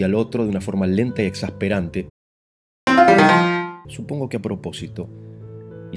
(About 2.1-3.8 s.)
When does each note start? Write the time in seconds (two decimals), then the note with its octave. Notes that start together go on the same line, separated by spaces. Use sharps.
2.87 C4
2.97 F4
3.08 G3
3.18 D#3
3.29 F3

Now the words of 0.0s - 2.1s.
al otro de una forma lenta y exasperante,